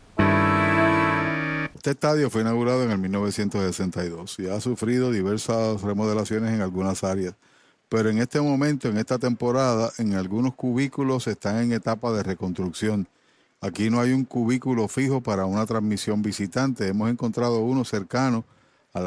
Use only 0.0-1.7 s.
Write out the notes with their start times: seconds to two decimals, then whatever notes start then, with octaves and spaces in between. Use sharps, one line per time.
0.19 G2 D#3 A3 C#4 E4 D5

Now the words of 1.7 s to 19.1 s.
Este estadio fue inaugurado en el 1962 y ha sufrido diversas remodelaciones en algunas áreas. Pero en este momento, en esta temporada, en algunos cubículos están en etapa de reconstrucción. Aquí no hay un cubículo fijo para una transmisión visitante. Hemos encontrado uno cercano al